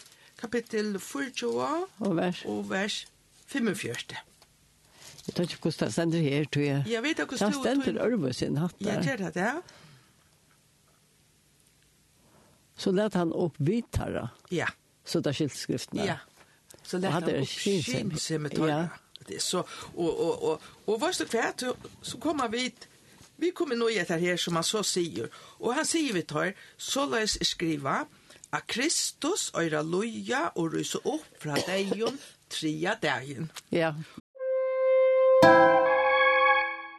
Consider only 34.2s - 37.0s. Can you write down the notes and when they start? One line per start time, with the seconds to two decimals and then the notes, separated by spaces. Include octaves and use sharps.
34.37 C5
35.42 E4 G5
35.86 G#5 C#6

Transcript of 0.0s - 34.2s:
Kapitel 4 och vers, och vers 45. Jeg tar ikke hvordan det stender her, tror jeg. Jeg vet ikke hvordan det stender. Det stender Ørve sin hatt der. Jeg gjør det, ja. Så let han opp vidtarra. Ja. Så det er skiltskriftene. Ja. Så let han opp skiltskriftene. Ja. Det er så, og, og, og, og var så kvært, så kommer vi Vi kommer nå i etter her som han så sier, og han sier vi tar, så la oss skriva, at Kristus øyra loja og rysa opp fra deion tria dagen. Ja,